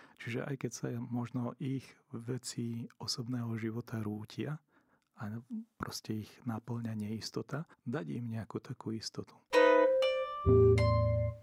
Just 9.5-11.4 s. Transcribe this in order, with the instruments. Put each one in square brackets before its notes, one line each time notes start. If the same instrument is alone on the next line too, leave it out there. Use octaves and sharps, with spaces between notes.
[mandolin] A3 D#4 B4 [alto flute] C5
[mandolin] D5
[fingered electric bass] E2 A2 B3 [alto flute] G4
[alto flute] D5 [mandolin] C6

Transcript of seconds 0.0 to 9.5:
Čiže aj keď sa možno ich veci osobného života rútia, a proste ich náplňa neistota, dať im nejakú takú istotu.